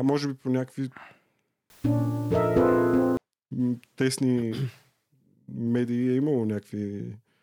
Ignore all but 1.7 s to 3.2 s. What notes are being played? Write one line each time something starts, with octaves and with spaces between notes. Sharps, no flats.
A#2 C#4 D4
F3 A4 A#4 D#5 E5
C4 F4 G#4 A4 B4
C4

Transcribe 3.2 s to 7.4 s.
тесни медии е имало някакви